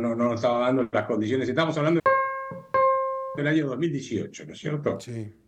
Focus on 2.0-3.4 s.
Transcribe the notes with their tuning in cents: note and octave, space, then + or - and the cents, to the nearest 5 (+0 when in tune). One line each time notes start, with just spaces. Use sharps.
C5 +40
C5 +25